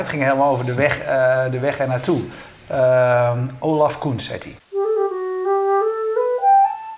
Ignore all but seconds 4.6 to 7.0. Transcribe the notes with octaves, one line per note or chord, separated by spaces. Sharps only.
G4
A4
G4
F#4
G4
A4
B4
G5
A5